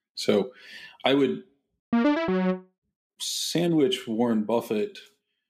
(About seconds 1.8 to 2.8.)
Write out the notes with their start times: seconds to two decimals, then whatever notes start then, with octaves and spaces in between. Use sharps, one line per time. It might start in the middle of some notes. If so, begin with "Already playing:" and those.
1.93 A#3
2.04 D4
2.16 E4
2.28 F#3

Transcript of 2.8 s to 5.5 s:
sandwich Warren Buffett